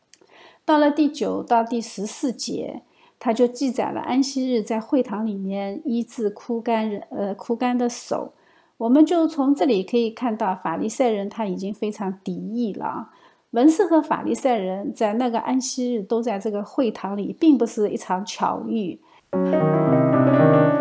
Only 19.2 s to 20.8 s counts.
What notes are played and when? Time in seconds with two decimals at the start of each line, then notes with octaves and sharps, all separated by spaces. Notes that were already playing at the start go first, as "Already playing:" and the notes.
19.33 F#3 C#4
19.53 D#4
19.60 D#3
19.73 E4
19.87 C3
19.93 D#4
20.13 C3 D4
20.27 C#4
20.34 D4
20.39 D#3
20.53 D4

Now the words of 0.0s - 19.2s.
到了第九到第十四节。他就记载了安息日在会堂里面医治枯干人呃枯干的手，我们就从这里可以看到法利赛人他已经非常敌意了。文士和法利赛人在那个安息日都在这个会堂里，并不是一场巧遇。